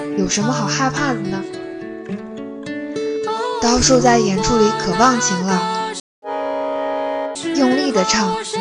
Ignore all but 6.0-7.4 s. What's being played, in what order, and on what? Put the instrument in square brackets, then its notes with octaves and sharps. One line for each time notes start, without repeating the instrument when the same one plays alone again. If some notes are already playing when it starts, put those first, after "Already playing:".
[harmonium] C#4 G#4 A#4 B4 D#5 G#5